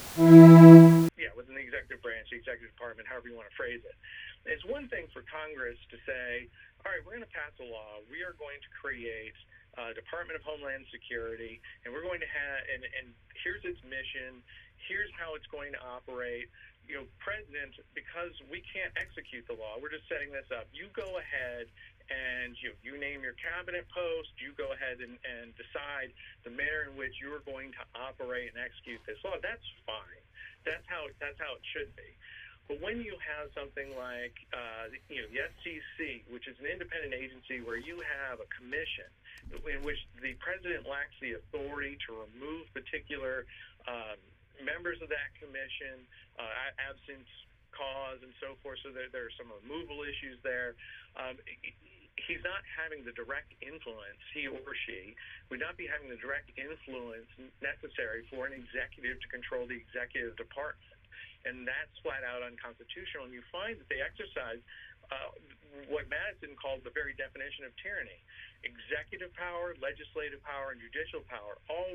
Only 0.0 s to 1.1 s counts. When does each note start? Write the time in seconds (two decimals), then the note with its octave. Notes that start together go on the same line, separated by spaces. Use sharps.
0.15 E3 E4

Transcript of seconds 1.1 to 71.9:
yeah within the executive branch, the executive department, however you want to phrase it. It's one thing for Congress to say, all right, we're going to pass a law. We are going to create. Uh, Department of Homeland Security, and we're going to have, and, and here's its mission, here's how it's going to operate you know, president, because we can't execute the law, we're just setting this up. You go ahead and you you name your cabinet post. You go ahead and, and decide the manner in which you're going to operate and execute this law. That's fine. That's how that's how it should be. But when you have something like uh, you know the FCC, which is an independent agency where you have a commission in which the president lacks the authority to remove particular um, members of that commission, uh, absence cause and so forth. So there, there are some removal issues there. Um, he's not having the direct influence, he or she would not be having the direct influence necessary for an executive to control the executive department. And that's flat out unconstitutional. And you find that they exercise uh, what Madison called the very definition of tyranny executive power, legislative power, and judicial power all